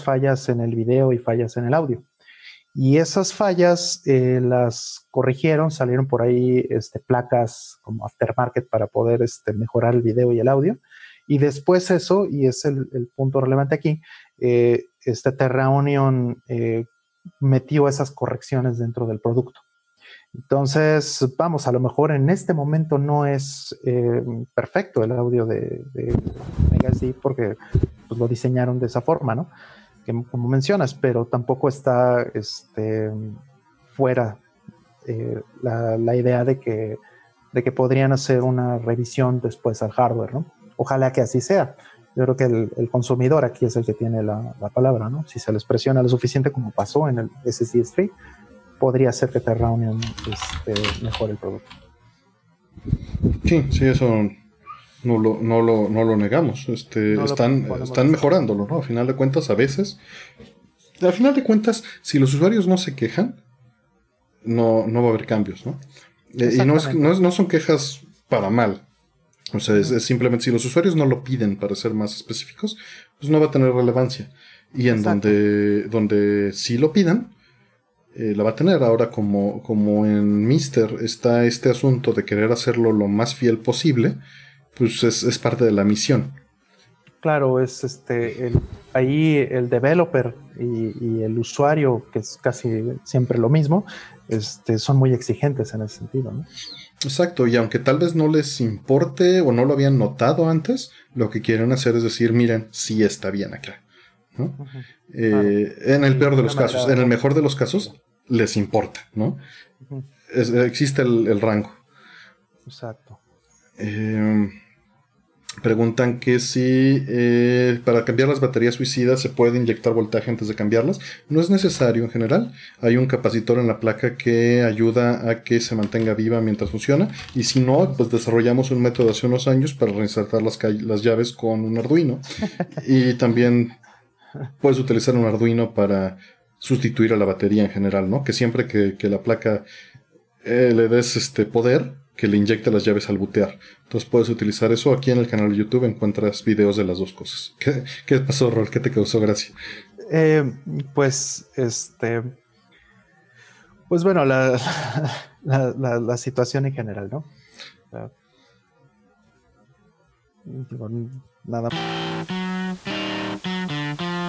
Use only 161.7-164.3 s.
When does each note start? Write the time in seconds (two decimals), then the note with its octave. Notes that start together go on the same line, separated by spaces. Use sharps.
161.72 E3 G4
162.30 F#3
162.87 G3 D#4
163.45 F#3
163.70 D3
164.00 F3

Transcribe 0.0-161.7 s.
fallas en el video y fallas en el audio. Y esas fallas eh, las corrigieron, salieron por ahí este, placas como aftermarket para poder este, mejorar el video y el audio. Y después eso, y es el, punto relevante aquí, eh, este Terra Union eh, metió esas correcciones dentro del producto. Entonces, vamos, a lo mejor en este momento no es eh, perfecto el audio de, de MegaSD porque pues, lo diseñaron de esa forma, ¿no? Como mencionas, pero tampoco está este, fuera eh, la, idea de que, de que podrían hacer una revisión después al hardware, ¿no? Ojalá que así sea. Yo creo que el, consumidor aquí es el que tiene la, la, palabra, ¿no? Si se les presiona lo suficiente como pasó en el SSD Street, podría ser que Terra Union este, mejore el producto. Sí, sí, eso no lo, no lo, no lo negamos. Este, están, están mejorándolo, ¿no? A final de cuentas, a veces. Al final de cuentas, si los usuarios no se quejan, no, no va a haber cambios, ¿no? Eh, y no, es, no, son quejas para mal. O sea, es, simplemente si los usuarios no lo piden para ser más específicos, pues no va a tener relevancia. Y en donde, donde sí lo pidan, eh, la va a tener. Ahora, como, como en Mister está este asunto de querer hacerlo lo más fiel posible, pues es, parte de la misión. Claro, es este el, ahí el developer y, el usuario, que es casi siempre lo mismo, este, son muy exigentes en ese sentido. Exacto, y aunque tal vez no les importe o no lo habían notado antes, lo que quieren hacer es decir, miren, sí está bien acá. Eh, en el peor de los casos, en el mejor de los casos, les importa, ¿no? existe el, rango. Exacto. Eh, preguntan que si eh, para cambiar las baterías suicidas se puede inyectar voltaje antes de cambiarlas. No es necesario en general. Hay un capacitor en la placa que ayuda a que se mantenga viva mientras funciona. Y si no, pues desarrollamos un método hace unos años para reinsertar las, las llaves con un Arduino. y también puedes utilizar un Arduino para sustituir a la batería en general, ¿no? Que siempre que, la placa eh, le des este poder, que le inyecte las llaves al bootear. Entonces puedes utilizar eso. Aquí en el canal de YouTube encuentras videos de las dos cosas. ¿Qué, pasó, Rol? ¿Qué te causó gracia? Eh, pues, este. Pues bueno, la, la, situación en general, ¿no? nada